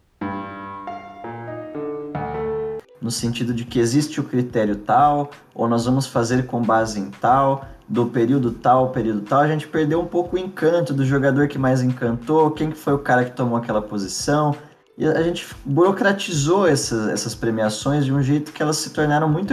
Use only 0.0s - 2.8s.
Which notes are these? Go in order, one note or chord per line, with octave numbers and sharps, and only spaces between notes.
G2
F5
A#2
D#4
D3
D2
A3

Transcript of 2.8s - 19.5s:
No sentido de que existe o critério tal, ou nós vamos fazer com base em tal, do período tal, período tal, a gente perdeu um pouco o encanto do jogador que mais encantou, quem que foi o cara que tomou aquela posição. E a gente burocratizou essas, essas premiações de um jeito que elas se tornaram muito